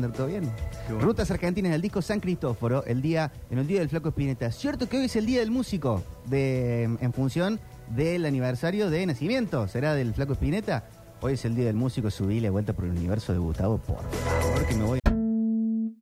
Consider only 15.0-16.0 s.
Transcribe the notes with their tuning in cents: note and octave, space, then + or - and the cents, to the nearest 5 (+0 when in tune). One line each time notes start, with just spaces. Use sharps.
A3 +25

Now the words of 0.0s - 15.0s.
andar todo bien. Bueno. Rutas Argentinas del disco San Cristóforo, el día, en el día del Flaco Espineta. Cierto que hoy es el día del músico, de, en función del aniversario de nacimiento. ¿Será del Flaco Espineta? Hoy es el día del músico, subí la vuelta por el universo de Gustavo, por favor, que me voy